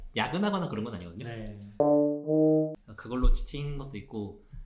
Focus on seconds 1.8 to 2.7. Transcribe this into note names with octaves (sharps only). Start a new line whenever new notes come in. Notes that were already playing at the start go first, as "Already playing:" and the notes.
Already playing: D3
D#3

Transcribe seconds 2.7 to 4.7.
그걸로 지친 것도 있고